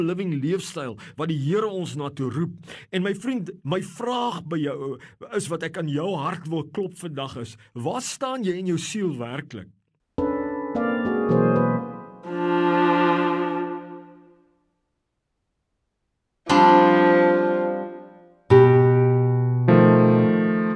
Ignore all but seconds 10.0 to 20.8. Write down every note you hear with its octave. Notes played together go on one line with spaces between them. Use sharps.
C#4 D4 A4 B4
A#3 C4 D5 F5
G#3 F#4 G#4
B2 E3 F#3 A#3 G#4 C5
B4
F3 D4
F3 G3 C4 D4
B2 G4
D#3 F3 A3